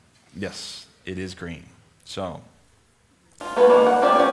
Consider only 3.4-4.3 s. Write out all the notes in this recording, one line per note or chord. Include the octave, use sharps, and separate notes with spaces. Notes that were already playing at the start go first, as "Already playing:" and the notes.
F4
B3 F4 F#4 B4 C#5
D#3 E3 G3 A#3
F#5
C4 C#4 F4 G4 D5
C#4 C#5 D5 G5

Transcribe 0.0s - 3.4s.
yes, it is green. So,